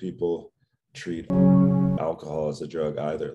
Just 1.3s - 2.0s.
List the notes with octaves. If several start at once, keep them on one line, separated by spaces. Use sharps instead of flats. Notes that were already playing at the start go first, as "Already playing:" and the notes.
Already playing: C#3 F#3 C#4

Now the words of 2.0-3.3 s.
alcohol as a drug either.